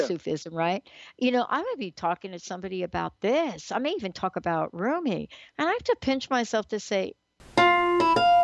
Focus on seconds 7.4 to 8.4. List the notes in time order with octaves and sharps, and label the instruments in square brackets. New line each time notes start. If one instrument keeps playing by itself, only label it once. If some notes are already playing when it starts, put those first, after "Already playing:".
[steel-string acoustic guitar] F4
E4
F5